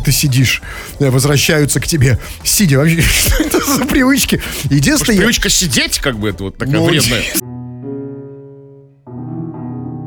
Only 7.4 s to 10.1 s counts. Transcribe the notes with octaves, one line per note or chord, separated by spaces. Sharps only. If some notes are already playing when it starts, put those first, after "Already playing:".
Already playing: B2
C#3
B2
D#3
E3
D#3
B2
C#3
D#3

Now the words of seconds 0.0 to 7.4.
ты сидишь, э, возвращаются к тебе, сидя? Вообще, что это за привычки? Единственное, я- Привычка сидеть, как бы, это вот такая Ну, вредная.